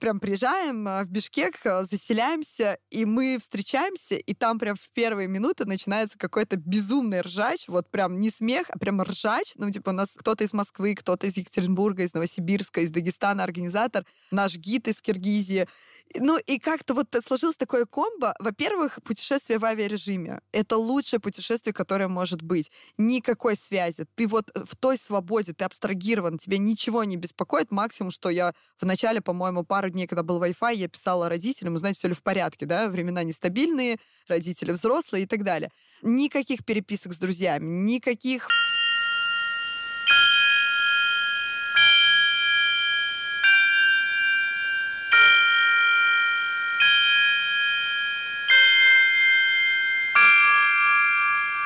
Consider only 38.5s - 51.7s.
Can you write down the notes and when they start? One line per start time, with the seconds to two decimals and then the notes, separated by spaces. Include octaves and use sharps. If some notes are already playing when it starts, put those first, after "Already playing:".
Already playing: F6 A#6 F7
40.07 F6 G#6 D#7 G7
41.75 F6 G#6 D7 G7
43.44 G6 D7 F7
45.12 F6 A#6 D7 G7
46.80 G#6 D#7 G7
48.48 G6 C7 G7
50.15 D6 F6 G#6 D7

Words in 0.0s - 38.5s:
прям приезжаем а, в Бишкек, а, заселяемся, и мы встречаемся, и там прям в первые минуты начинается какой-то безумный ржач, вот прям не смех, а прям ржач. Ну, типа, у нас кто-то из Москвы, кто-то из Екатеринбурга, из Новосибирска, из Дагестана организатор, наш гид из Киргизии. Ну, и как-то вот сложилось такое комбо. Во-первых, путешествие в авиарежиме. Это лучшее путешествие, которое может быть. Никакой связи. Ты вот в той свободе, ты абстрагирован, тебя ничего не беспокоит, приезжают. Максимум, что я в начале, по-моему, пару дней, когда был Wi-Fi, я писала родителям, узнать, все ли в порядке, да, времена нестабильные, родители взрослые и так далее. Никаких переписок с друзьями, никаких